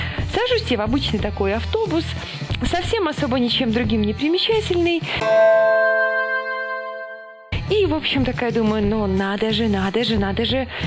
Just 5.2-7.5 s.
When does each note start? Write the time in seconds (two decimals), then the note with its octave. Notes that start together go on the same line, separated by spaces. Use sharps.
5.21 A3 C5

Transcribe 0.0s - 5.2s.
Сажусь я в обычный такой автобус, совсем особо ничем другим не примечательный.